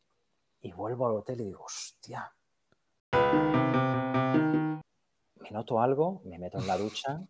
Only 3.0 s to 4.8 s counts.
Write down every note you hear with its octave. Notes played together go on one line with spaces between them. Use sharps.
C#2 B4
D#3
C3
C3
C3
C3
D#3
D#3